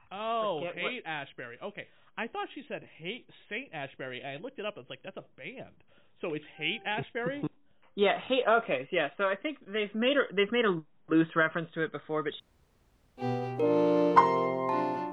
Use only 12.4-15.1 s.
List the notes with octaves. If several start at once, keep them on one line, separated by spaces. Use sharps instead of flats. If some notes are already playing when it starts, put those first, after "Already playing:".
B2 B3 G4
F3 D4 F4 A4 A#4
C3 A#5 C6
F#3 D4 F4 A5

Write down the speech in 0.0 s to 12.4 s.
Oh, Forget what- Haight Ashbury. Okay, I thought she said Hate Saint Ashbury, and I looked it up. and It's like that's a band. So it's Haight Ashbury. yeah, Hate. okay, yeah. So I think they've made a, they've made a loose reference to it before, but